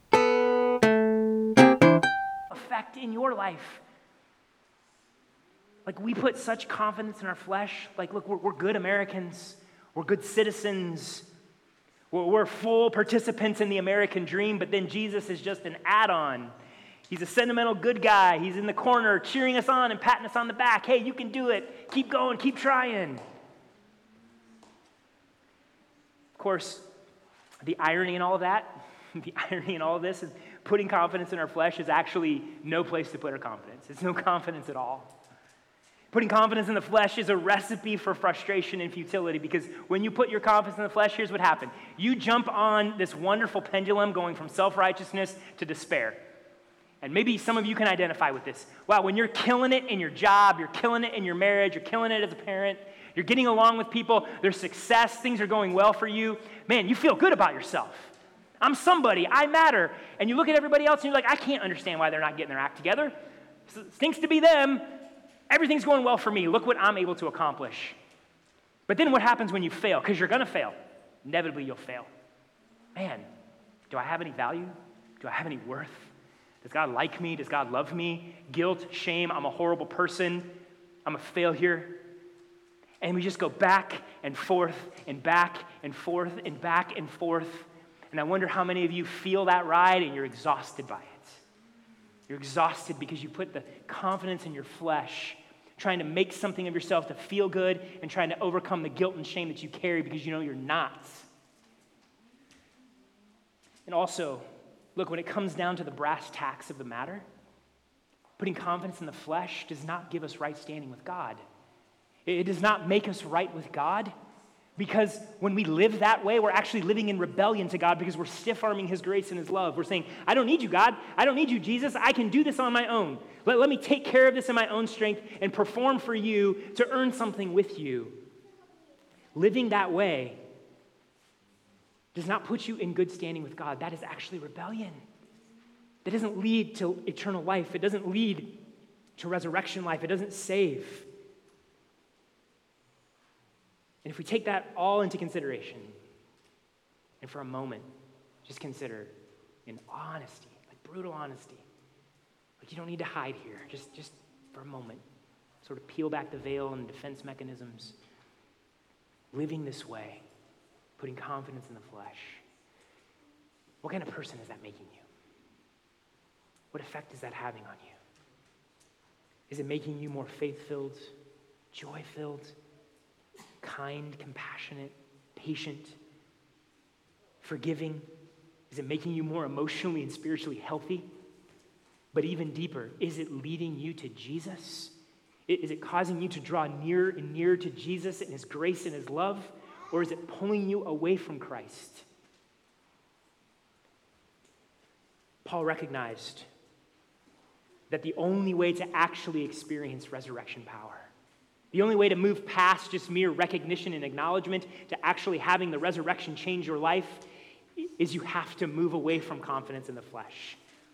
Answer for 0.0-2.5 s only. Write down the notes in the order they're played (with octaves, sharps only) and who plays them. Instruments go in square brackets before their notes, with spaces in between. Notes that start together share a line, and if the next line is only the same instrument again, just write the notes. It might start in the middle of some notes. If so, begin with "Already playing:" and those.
[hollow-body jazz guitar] B3 A4
A3
A#3 C4 E4 G4 G#4
E3 D4 E4 C5
G5